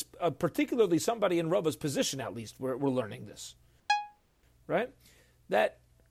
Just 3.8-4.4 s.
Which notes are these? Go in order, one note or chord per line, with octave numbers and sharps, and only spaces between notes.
G#5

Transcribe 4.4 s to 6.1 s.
right? That